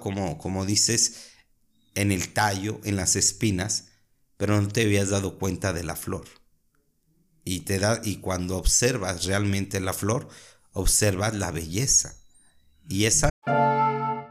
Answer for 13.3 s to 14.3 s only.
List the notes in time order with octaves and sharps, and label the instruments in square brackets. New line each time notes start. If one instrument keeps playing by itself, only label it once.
[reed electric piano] C#3 A#3 F6 [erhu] A4 [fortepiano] D5 F5